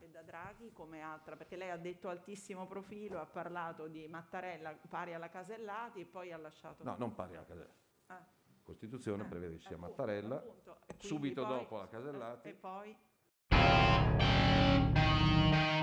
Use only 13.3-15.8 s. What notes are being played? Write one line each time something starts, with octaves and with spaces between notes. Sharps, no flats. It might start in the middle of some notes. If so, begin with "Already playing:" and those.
D1 B1 C#3 C4 F4
C#4 G5
D#3
D#3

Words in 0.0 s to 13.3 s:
E da Draghi come altra? Perché lei ha detto altissimo profilo, ha parlato di Mattarella pari alla Casellati e poi ha lasciato... No, non pari alla Casellati. Ah, Costituzione Eh, prevede che sia appunto, Mattarella, appunto. Subito poi- dopo la Casellati, E poi?